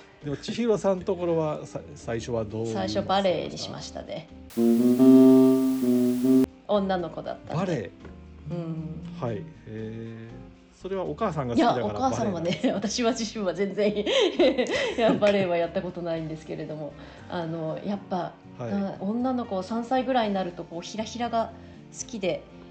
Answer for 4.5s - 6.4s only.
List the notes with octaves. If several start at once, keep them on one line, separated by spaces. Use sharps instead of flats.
A#2
B2
C3
B2
C3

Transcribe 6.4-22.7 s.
女の子だったバレエ？うん。はい。えー、それはお母さんが好いやお母さんはね私は自身は全然いやバレエはやったことないんですけれども。あのやっぱ、はい。あ女の子3歳ぐらいになるとこうひらひらが 好きで、